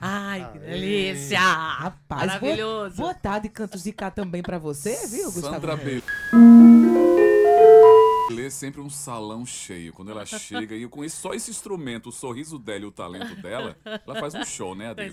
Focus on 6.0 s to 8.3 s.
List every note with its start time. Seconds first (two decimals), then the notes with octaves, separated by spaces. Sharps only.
6.08 G#6
6.33 A#3
6.59 D#4
6.83 F4
6.95 C5
7.17 G#4
7.45 F5
7.58 A4
7.83 B5